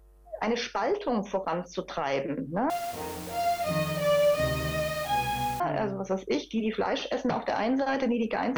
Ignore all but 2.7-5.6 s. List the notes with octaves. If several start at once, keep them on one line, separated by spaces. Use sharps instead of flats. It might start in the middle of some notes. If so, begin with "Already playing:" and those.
Already playing: F5
F2 D#3
F5
F2 D#3 D#5
D5
D2 C3 D#3 D#5
C2 B2 G#5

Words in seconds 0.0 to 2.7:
eine Spaltung voranzutreiben. Ne?